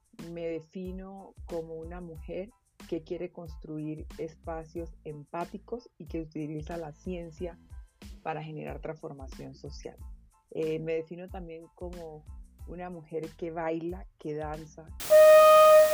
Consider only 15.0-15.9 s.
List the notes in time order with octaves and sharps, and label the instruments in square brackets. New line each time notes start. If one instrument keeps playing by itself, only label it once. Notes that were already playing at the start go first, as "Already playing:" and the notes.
[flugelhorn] D#5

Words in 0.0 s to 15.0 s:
me defino como una mujer que quiere construir espacios empáticos y que utiliza la ciencia para generar transformación social. Eh, me defino también como una mujer que baila, que danza,